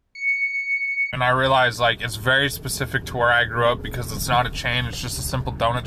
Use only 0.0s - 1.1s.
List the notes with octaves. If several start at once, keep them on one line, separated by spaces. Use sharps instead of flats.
C#7